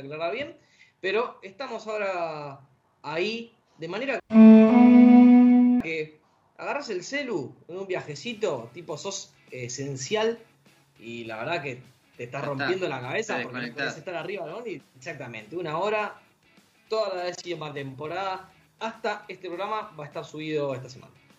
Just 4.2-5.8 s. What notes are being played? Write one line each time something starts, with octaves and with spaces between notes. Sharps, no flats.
A3
B3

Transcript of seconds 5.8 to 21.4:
que agarras el celu en un viajecito, tipo sos esencial y la verdad que te estás rompiendo la cabeza porque no puedes estar arriba, ¿no? exactamente, una hora, toda la décima temporada, hasta este programa va a estar subido esta semana.